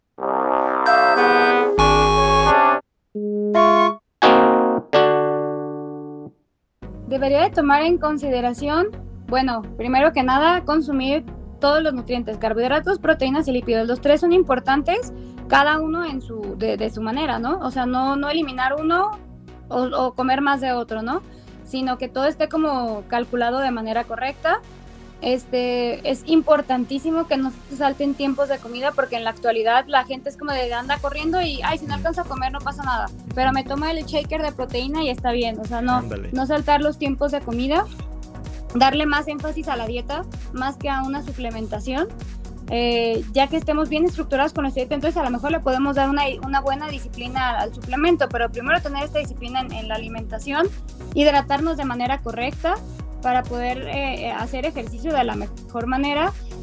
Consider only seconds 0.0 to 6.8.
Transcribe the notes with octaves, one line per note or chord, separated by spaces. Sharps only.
C2
E5 F5 G6
B3 G#4
G#1 D4 G#5 C#6
C#5
C3 C#4 D4
G#3
F4 E5 C#6
A#3 C4 D#4 F#4 G#5
D3 D4 F#4